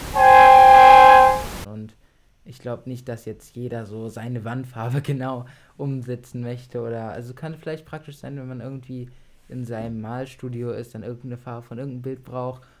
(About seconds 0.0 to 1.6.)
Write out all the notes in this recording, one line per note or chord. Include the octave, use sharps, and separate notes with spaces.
C5 G5 G#5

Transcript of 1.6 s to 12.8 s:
Und ich glaube nicht, dass jetzt jeder so seine Wandfarbe genau umsetzen möchte. Oder also kann vielleicht praktisch sein, wenn man irgendwie in seinem Malstudio ist, dann irgendeine Farbe von irgendeinem Bild braucht